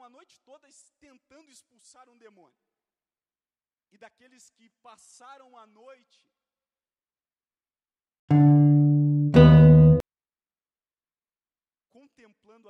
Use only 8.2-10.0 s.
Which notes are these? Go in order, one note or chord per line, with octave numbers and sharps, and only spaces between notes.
D3
D#2 B3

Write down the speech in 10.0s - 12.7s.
contemplando